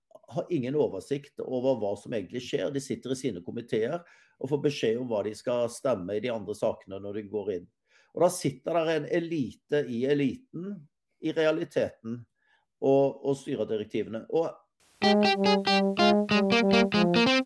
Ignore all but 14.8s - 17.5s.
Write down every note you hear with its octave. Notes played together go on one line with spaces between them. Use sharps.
G#3 G4
G4
G3
G#4
G3 G4
G#3 F4
G3 G#3
A#3
G3
A#3
F3 G#3
A#3
C4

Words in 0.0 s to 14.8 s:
har ingen oversikt over hva som egentlig skjer. De sitter i sine komiteer og får beskjed om hva de skal stemme i de andre sakene når de går inn. Og Da sitter der en elite i eliten, i realiteten, og, og styrer direktivene. Og